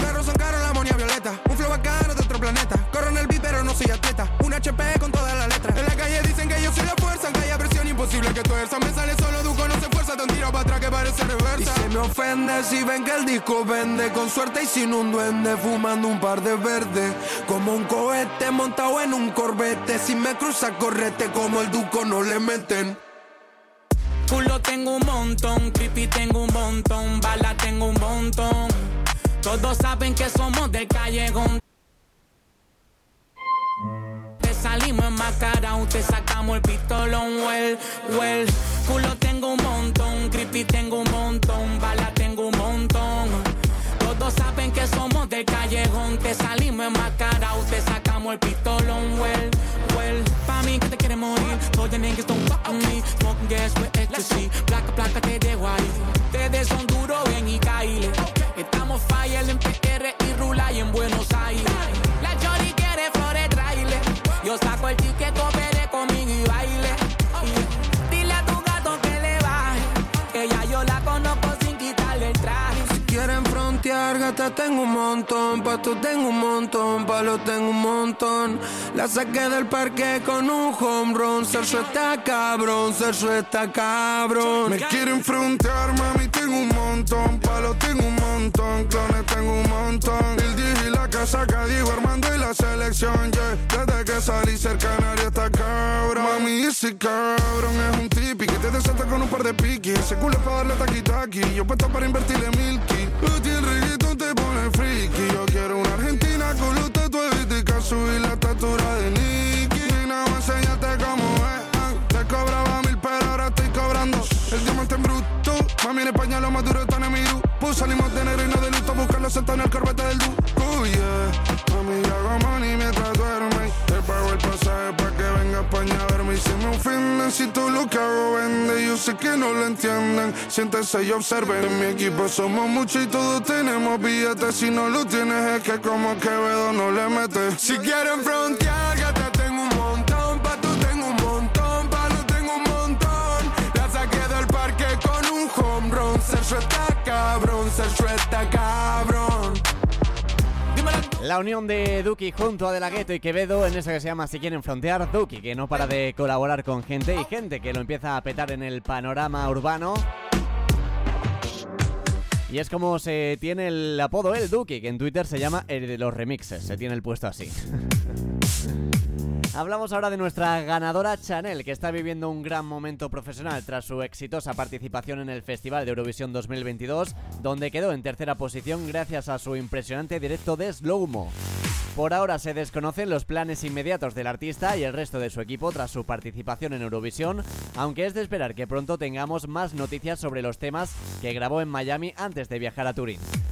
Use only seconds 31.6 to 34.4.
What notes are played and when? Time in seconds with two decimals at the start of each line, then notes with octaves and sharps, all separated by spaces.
33.38 C6
33.79 A2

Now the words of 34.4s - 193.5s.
te salimos en te sacamos el pistolón, well, well. Culo tengo un montón, creepy tengo un montón, bala tengo un montón. Todos saben que somos del callejón, te salimos enmascarados, te sacamos el pistolón, todos the niggas don't fuck with me. Smoking gas with ecstasy, placa, placa, te dejo ahí. Ustedes son duros, ven y caile. Estamos fire en PR y Rula y en Buenos Aires. La Chori quiere flores, traile. Yo saco el ticket, Tengo un montón, pasto tengo un montón, palo tengo un montón. La saqué del parque con un home run. Sergio está cabrón, Sergio está cabrón. Me quieren frontear, mami, tengo un montón. Palo tengo un montón, clones tengo un montón. El DJ y la casa digo Armando y la selección, yeah. Desde que salí cerca canario está cabrón. Mami, ese cabrón es un tipi que te desata con un par de piquis. Ese culo es para darle taqui taqui. Yo puesto para invertirle milky. A el reggaetón te pone friki. Yo quiero una argentina con los tatuajes y subir la estatura de Nicky. Nada más enseñate cómo es. Te cobraba mil, pero ahora estoy cobrando el diamante en bruto. Mami en España lo más duro está en mi. Salimos de negro y no de luto. Buscarlo sentado en el corbete del du. Oh yeah. Mami, yo hago money mientras duerme. Te pago el pasaje pa' que venga a España a verme. Y se me ofenden si todo lo que hago vende. Yo sé que no lo entienden. Siéntese y observen. En mi equipo somos muchos y todos tenemos billetes. Si no lo tienes es que como Quevedo no le metes. Si quieren frontear, ya te tengo un montón. Pa' Cabrón. Cabrón. La unión de Duki junto a De La Ghetto y Quevedo en eso que se llama Si quieren frontear Duki, que no para de colaborar con gente y gente que lo empieza a petar en el panorama urbano. Y es como se tiene el apodo el Duki, que en Twitter se llama el de los remixes, se tiene el puesto así. Hablamos ahora de nuestra ganadora Chanel, que está viviendo un gran momento profesional tras su exitosa participación en el Festival de Eurovisión 2022, donde quedó en tercera posición gracias a su impresionante directo de Slowmo. Por ahora se desconocen los planes inmediatos del artista y el resto de su equipo tras su participación en Eurovisión, aunque es de esperar que pronto tengamos más noticias sobre los temas que grabó en Miami antes de viajar a Turín.